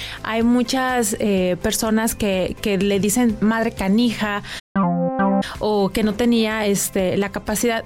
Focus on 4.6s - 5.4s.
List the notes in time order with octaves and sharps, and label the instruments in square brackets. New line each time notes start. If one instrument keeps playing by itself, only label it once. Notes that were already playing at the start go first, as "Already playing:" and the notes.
[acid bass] G3
[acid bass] F3 [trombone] C4
[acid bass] G3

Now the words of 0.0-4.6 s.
hay muchas eh, personas que, que, le dicen madre canija